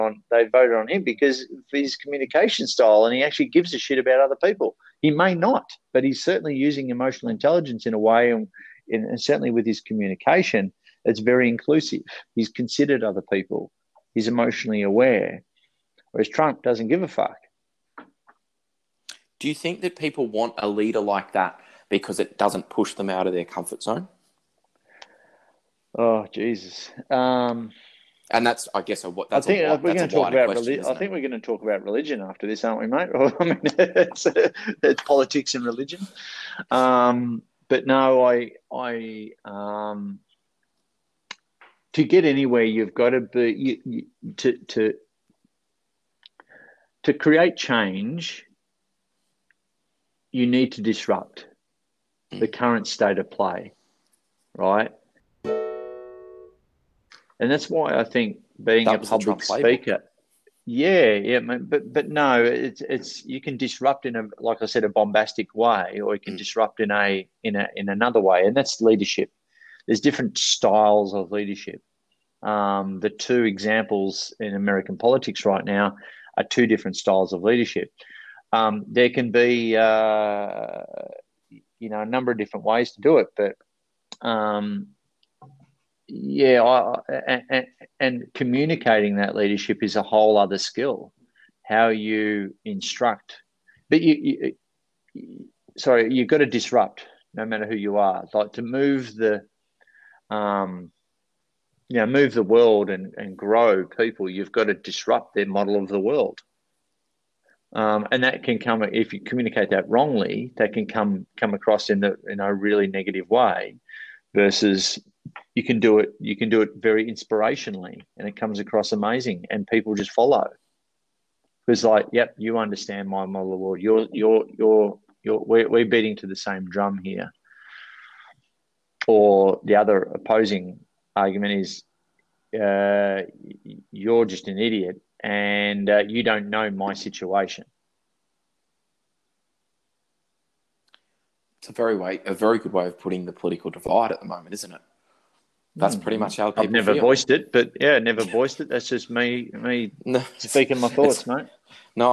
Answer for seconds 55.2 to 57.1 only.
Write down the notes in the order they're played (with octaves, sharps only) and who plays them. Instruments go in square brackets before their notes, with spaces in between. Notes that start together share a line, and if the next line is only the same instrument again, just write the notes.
[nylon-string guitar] F#4 A4 B4 D#5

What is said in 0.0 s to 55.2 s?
on they voted on him because of his communication style, and he actually gives a shit about other people. He may not, but he's certainly using emotional intelligence in a way, and, and certainly with his communication, it's very inclusive. He's considered other people. He's emotionally aware Whereas Trump doesn't give a fuck. Do you think that people want a leader like that because it doesn't push them out of their comfort zone? Oh Jesus! Um, and that's, I guess, what that's. I think a, we're going to talk about. Question, I think we're going to talk about religion after this, aren't we, mate? I mean, it's, it's politics and religion. Um, but no, I, I, um, to get anywhere, you've got to be you, you, to to to create change, you need to disrupt the current state of play, right?